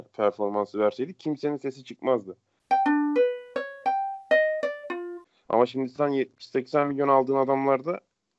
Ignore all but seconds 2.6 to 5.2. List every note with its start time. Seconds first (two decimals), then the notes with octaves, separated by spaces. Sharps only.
2.71 G5
2.86 D4
3.16 B4
3.56 C#5
3.86 G5
4.31 D#5
4.63 D5
4.90 F4